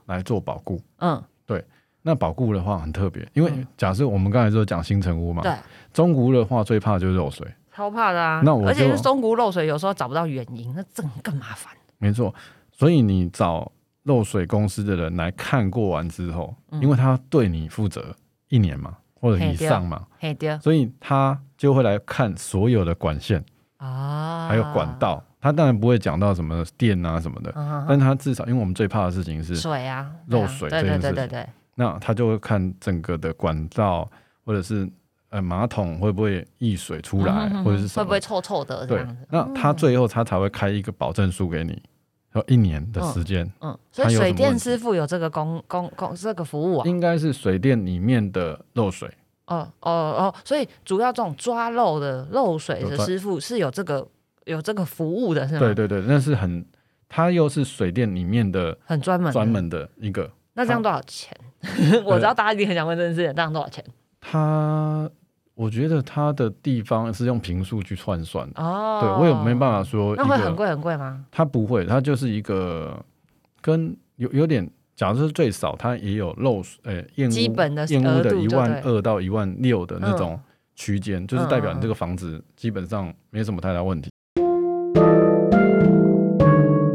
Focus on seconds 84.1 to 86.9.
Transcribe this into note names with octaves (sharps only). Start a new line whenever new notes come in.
F4
E3 G3 F4 A4 D5 D#5
G3 A3 F5
E3 G3
D3 D#3 C#5